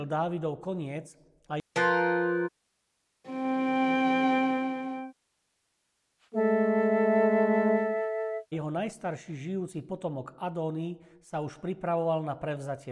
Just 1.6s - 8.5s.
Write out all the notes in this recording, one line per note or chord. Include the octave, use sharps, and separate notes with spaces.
F3 F4 A#4 B4 F#6 G6
C4 G5
G#3 A3 A4 E5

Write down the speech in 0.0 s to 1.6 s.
Dávidov koniec a